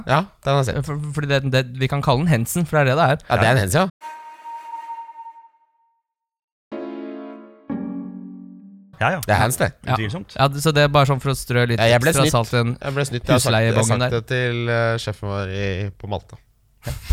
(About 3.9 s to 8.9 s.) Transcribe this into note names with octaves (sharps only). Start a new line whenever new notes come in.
A#5
A3 C#4 E4 F4 C#5 D#5
F#3 G3 A#3 C#4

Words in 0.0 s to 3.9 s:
Ja, den har jeg sett. For, fordi det, det, Vi kan kalle den Hensen, for det er det det er. Ja, det er en hens, ja.